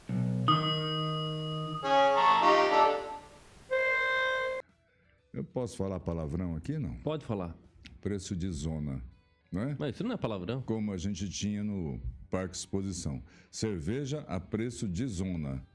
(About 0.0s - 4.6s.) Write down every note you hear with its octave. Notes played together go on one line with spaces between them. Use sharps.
B1
D#3 D#6
C#4 G#4
A5 A#5 C#6
D#4 F4 G4
D4 G4 A4
C5